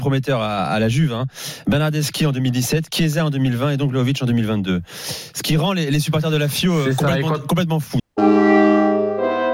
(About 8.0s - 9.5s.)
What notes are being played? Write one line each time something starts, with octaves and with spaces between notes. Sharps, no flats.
G#2 G4
B3 E4 C5